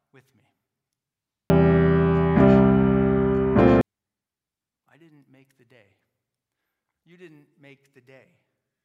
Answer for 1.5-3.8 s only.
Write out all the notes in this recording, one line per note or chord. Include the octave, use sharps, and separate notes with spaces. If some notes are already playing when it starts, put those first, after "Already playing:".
Already playing: E2 C3 G3
C2 C3 G3
C2 A#2 A3 C4 F4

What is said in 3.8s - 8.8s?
I didn't make the day. You didn't make the day.